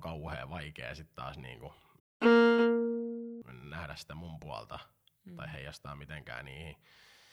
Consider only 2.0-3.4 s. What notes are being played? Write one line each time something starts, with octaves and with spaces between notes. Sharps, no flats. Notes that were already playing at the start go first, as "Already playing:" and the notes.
A#3